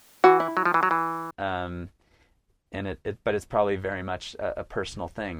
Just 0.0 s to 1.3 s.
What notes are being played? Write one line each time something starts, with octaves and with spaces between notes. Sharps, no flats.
E3 F#4
E4
F#3
F3
E3
F#3
E3